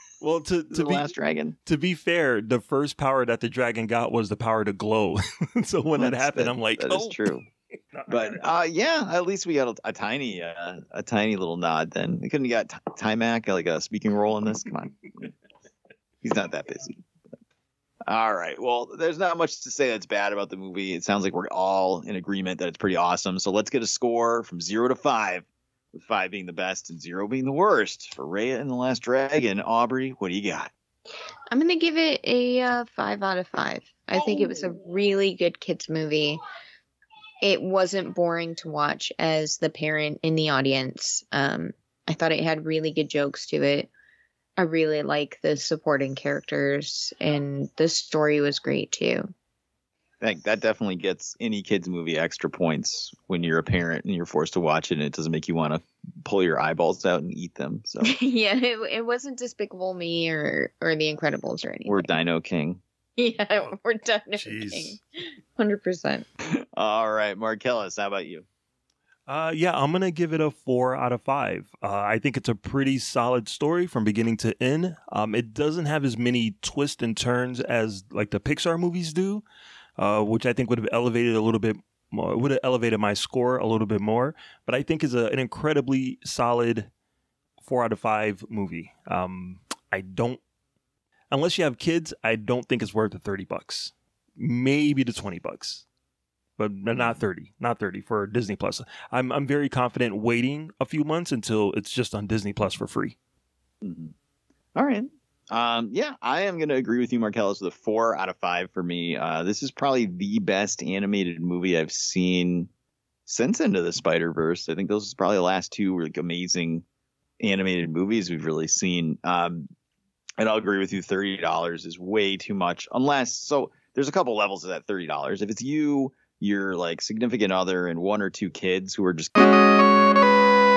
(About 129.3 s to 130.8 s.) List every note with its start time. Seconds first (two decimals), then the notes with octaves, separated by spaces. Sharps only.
129.35 G#3 C#4 F#4 D#5
129.53 D#5
129.79 C#5
130.16 C#5
130.22 B4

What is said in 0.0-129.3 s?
Well, to, to the be, last dragon. To be fair, the first power that the dragon got was the power to glow. so when Well, that happened, that- I'm like, that oh, is true. But uh, yeah, at least we got a, a tiny, uh, a tiny little nod. Then we couldn't have got T- Taimak like a speaking role in this. Come on, he's not that busy. All right. Well, there's not much to say that's bad about the movie. It sounds like we're all in agreement that it's pretty awesome. So let's get a score from zero to five, with five being the best and zero being the worst for Raya and the Last Dragon. Aubrey, what do you got? I'm gonna give it a uh, five out of five. I think it was a really good kids movie. It wasn't boring to watch as the parent in the audience. Um, I thought it had really good jokes to it. I really like the supporting characters, and the story was great too. That that definitely gets any kids movie extra points when you're a parent and you're forced to watch it and it doesn't make you want to pull your eyeballs out and eat them. So yeah, it, it wasn't Despicable Me or or The Incredibles or anything. we're Dino King. Yeah, we're done. Hundred percent. All right, Marcellus, how about you? Uh, yeah, I'm gonna give it a four out of five. Uh, I think it's a pretty solid story from beginning to end. Um, it doesn't have as many twists and turns as like the Pixar movies do, uh, which I think would have elevated a little bit more. Would have elevated my score a little bit more. But I think is a, an incredibly solid four out of five movie. Um, I don't, unless you have kids, I don't think it's worth the thirty bucks. Maybe the twenty bucks but not 30 not 30 for disney plus i'm, I'm very confident waiting a few months until it's just on disney plus for free All right. Um, yeah, I am going to agree with you, Marcellus, with a four out of five for me. Uh, this is probably the best animated movie I've seen since Into the Spider Verse. I think those are probably the last two like amazing animated movies we've really seen. Um, and I'll agree with you, thirty dollars is way too much. Unless so, there's a couple levels of that thirty dollars. If it's you, your like significant other, and one or two kids who are just